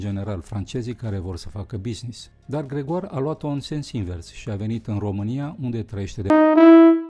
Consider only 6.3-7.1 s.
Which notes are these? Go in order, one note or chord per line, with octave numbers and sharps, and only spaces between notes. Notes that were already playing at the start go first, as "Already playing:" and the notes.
Already playing: D#4
E4